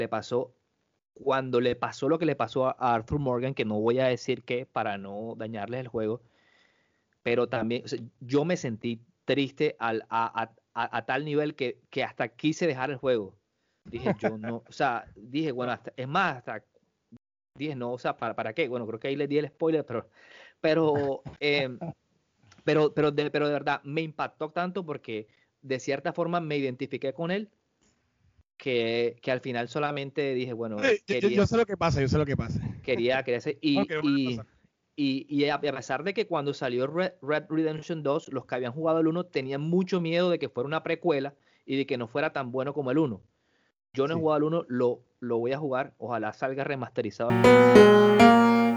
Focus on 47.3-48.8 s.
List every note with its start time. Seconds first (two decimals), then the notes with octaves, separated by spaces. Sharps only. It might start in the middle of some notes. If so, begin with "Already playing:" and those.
Already playing: A#2 F#3
47.44 B3
47.75 G#3
48.19 A#3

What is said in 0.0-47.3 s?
le pasó cuando le pasó lo que le pasó a Arthur Morgan, que no voy a decir qué para no dañarles el juego, pero también yo me sentí triste al, a, tal nivel que, hasta quise dejar el juego. Dije, yo no, o sea, dije, bueno, es más, hasta dije, no, o sea, ¿para, para qué? Bueno, creo que ahí les di el spoiler, pero, pero, em, pero, pero, de, pero de verdad me impactó tanto porque de cierta forma me identifiqué con él que, al final solamente dije, bueno, yo, sé lo que pasa, yo sé lo que pasa. Quería, quería y, y, y, a pesar de que cuando salió Red, Redemption 2, los que habían jugado el 1 tenían mucho miedo de que fuera una precuela y de que no fuera tan bueno como el 1. Yo no he jugado el 1, lo, lo voy a jugar, ojalá salga remasterizado